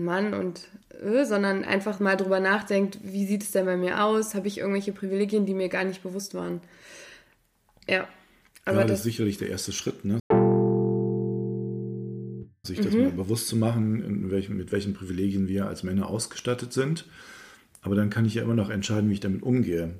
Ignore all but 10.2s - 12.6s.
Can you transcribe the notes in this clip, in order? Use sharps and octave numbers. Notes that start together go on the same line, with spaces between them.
B2 G3 F4 G4 A4